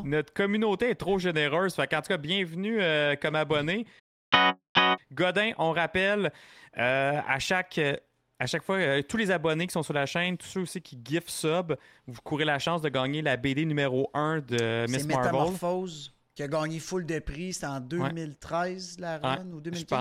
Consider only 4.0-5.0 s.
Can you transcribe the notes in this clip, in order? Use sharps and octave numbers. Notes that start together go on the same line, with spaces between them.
F#3 C#4 F#4 B4 D#5
F#3 C#4 F#4 B4 D#5